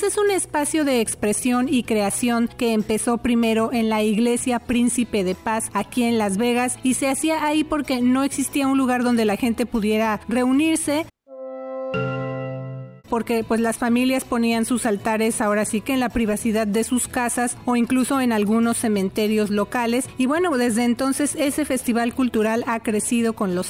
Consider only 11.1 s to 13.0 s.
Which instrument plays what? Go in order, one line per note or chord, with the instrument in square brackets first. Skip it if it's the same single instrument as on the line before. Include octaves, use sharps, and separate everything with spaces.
[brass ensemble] C4 C5 E5
[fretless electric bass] C3 F#3 [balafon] A4